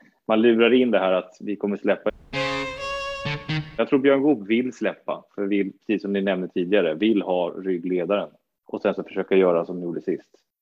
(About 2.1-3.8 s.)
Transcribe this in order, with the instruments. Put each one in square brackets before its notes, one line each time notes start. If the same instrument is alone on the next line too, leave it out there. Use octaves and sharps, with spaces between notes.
[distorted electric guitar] C#3 [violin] C5
[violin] C#5
[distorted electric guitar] D3
D#3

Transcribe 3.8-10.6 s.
Jag tror Björn Goop vill släppa, för vill, precis som ni nämnde tidigare, vill ha ryggledaren och sen så försöka göra som de gjorde sist